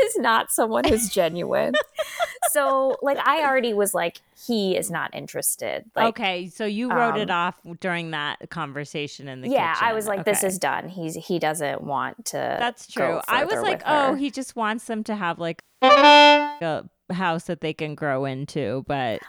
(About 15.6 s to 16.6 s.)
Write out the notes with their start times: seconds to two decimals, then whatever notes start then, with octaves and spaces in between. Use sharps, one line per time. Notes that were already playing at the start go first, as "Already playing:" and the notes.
15.83 C4
15.89 D5
15.96 C#4
16.03 D4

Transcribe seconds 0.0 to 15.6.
is not someone who's genuine. So like, I already was like, he is not interested. Like, okay, so you wrote um, it off during that conversation in the yeah. Kitchen. I was like, okay. this is done. He's he doesn't want to. That's true. I was like, oh, he just wants them to have like